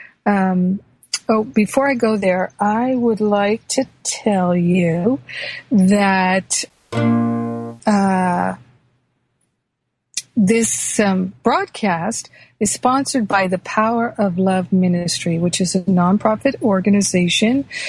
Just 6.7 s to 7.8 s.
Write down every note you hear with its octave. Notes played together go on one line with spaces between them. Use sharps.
A#2 A#3 D4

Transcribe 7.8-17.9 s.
uh, this um, broadcast is sponsored by the Power of Love Ministry, which is a nonprofit organization